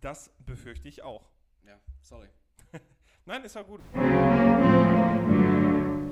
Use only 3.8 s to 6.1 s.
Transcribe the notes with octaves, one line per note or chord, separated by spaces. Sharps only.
D2 C#3 F#3 C4
A#3
A2 F3 G#3 C4
A#3
G2 D3 F#3 A3